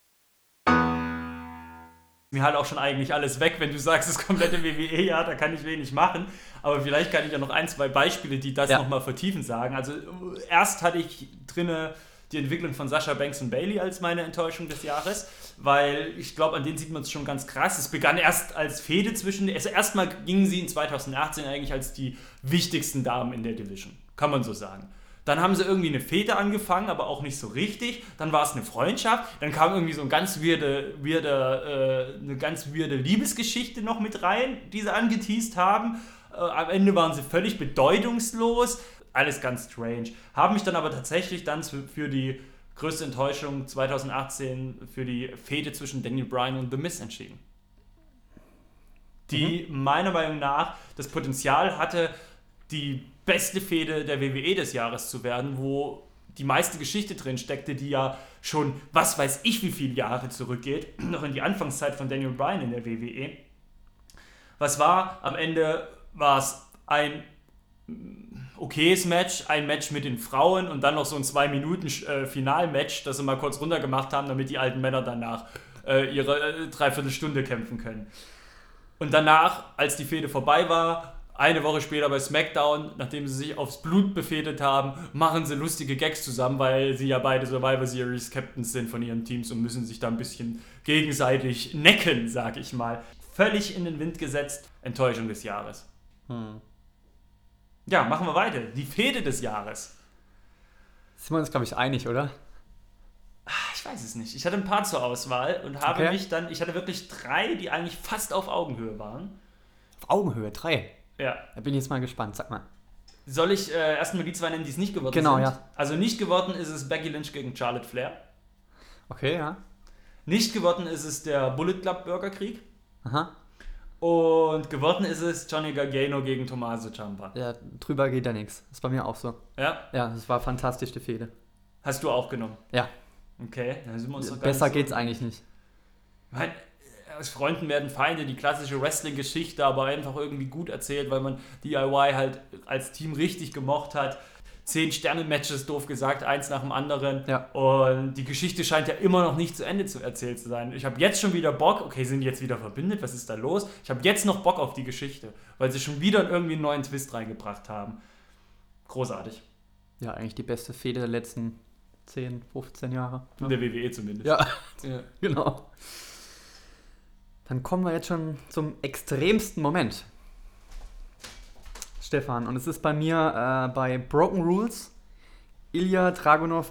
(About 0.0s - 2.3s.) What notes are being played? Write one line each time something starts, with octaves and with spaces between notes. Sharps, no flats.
E2 B3 F#5 C#6 D#6